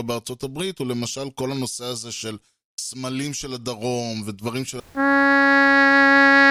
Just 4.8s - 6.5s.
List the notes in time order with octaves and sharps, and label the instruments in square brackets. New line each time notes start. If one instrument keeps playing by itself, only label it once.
[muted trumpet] C#4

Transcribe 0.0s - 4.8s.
בארצות הברית, הוא למשל כל הנושא הזה של סמלים של הדרום, ודברים של